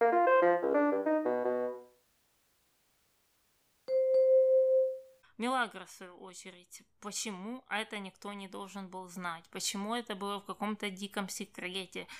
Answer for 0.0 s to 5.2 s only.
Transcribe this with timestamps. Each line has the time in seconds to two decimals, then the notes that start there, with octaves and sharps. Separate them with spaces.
0.01 A#3
0.12 F4
0.27 C5
0.42 F3
0.62 C#2
0.74 D4
0.92 G2
1.06 D#4
1.25 B2
1.45 B2
3.88 C5
4.14 C5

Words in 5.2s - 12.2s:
Милагра, в свою очередь, почему это никто не должен был знать? Почему это было в каком-то диком секрете?